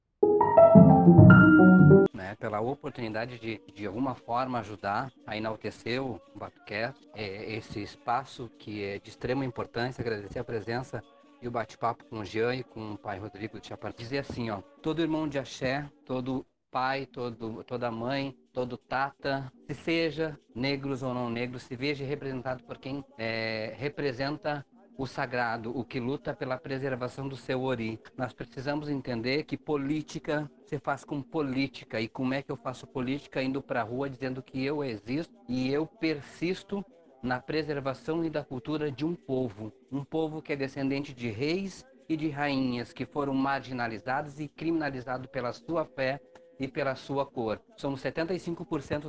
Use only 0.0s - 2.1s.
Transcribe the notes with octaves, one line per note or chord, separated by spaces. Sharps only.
G#4
A#5
E5
F2
G5
F3
B1
F6
D#4
F#3
G1
G3